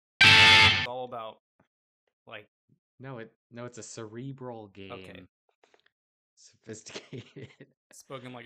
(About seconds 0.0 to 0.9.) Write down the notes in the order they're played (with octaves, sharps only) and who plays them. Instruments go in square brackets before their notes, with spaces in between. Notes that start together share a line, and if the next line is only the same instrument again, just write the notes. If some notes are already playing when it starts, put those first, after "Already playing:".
[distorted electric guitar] A4 G5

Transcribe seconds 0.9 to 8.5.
Yeah. all about like no, it no, it's a cerebral game. Okay. Sophisticated. spoken like